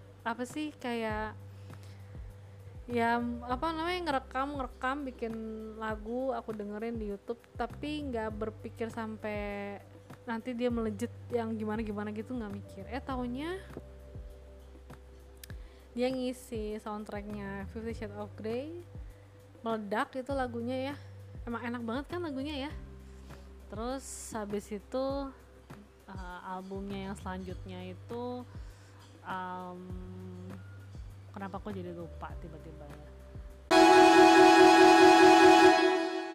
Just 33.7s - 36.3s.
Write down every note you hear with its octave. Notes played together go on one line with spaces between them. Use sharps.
E4 F#4 G#5